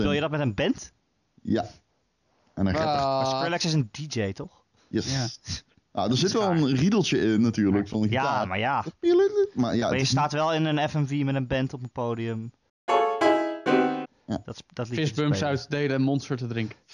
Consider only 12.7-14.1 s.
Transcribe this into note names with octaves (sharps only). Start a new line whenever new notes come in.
F4 G#4 A4 C#5
D#4 E4 G#4 E5 G#5
D#3 B3 C4 F#4 G4 B4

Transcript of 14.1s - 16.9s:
Ja. Dat, dat Fistbumps uitdelen en monster te drinken.